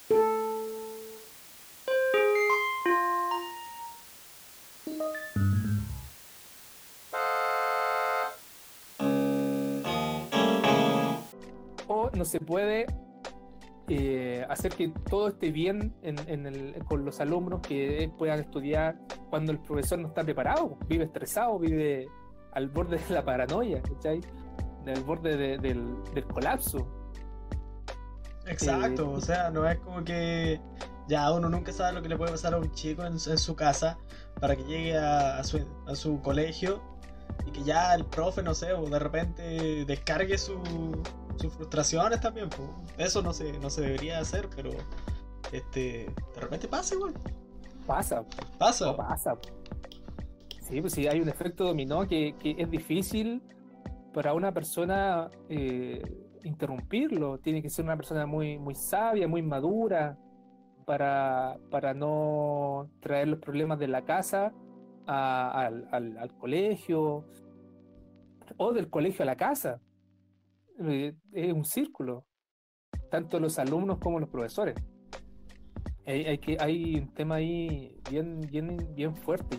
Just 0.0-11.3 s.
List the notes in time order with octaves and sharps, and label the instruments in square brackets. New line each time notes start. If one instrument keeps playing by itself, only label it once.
[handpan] A4
[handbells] C5
G#4
C7
C6
F4
A#5
[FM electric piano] D#4
D#5
A6
G2
A2
G#2
C#2
C2
[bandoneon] A4 C5 D#5 F5 F#5
[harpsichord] C#2
D#2 F3 D#6
G3 A3 A#3 C#4
A2 C#3 E3 F3 G#3 A#3